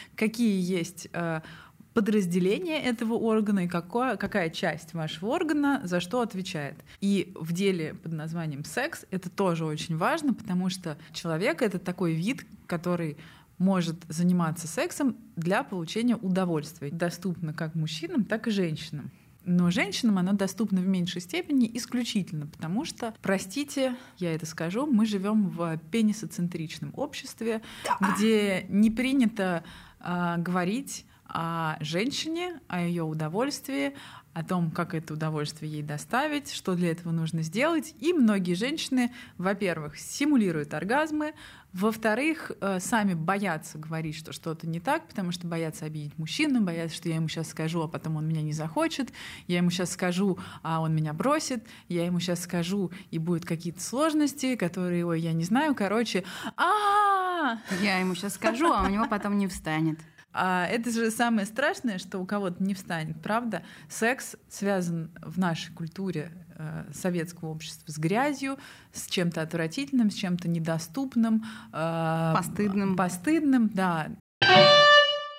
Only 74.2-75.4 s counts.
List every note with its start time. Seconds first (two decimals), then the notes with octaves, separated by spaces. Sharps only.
74.43 G5
74.49 F#4
74.55 D5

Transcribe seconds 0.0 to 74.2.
какие есть э, подразделения этого органа и какое, какая часть вашего органа за что отвечает. И в деле под названием секс это тоже очень важно, потому что человек это такой вид, который может заниматься сексом для получения удовольствия. Доступно как мужчинам, так и женщинам. Но женщинам оно доступно в меньшей степени исключительно потому, что, простите, я это скажу, мы живем в пенисоцентричном обществе, где не принято а, говорить о женщине, о ее удовольствии, о том, как это удовольствие ей доставить, что для этого нужно сделать. И многие женщины, во-первых, симулируют оргазмы, во-вторых, э, сами боятся говорить, что что-то не так, потому что боятся обидеть мужчину, боятся, что я ему сейчас скажу, а потом он меня не захочет, я ему сейчас скажу, а он меня бросит, я ему сейчас скажу, и будут какие-то сложности, которые, ой, я не знаю, короче, а Я ему сейчас скажу, а у него потом не встанет. А это же самое страшное, что у кого-то не встанет, правда? Секс связан в нашей культуре э, советского общества с грязью, с чем-то отвратительным, с чем-то недоступным, э, постыдным. Постыдным, да.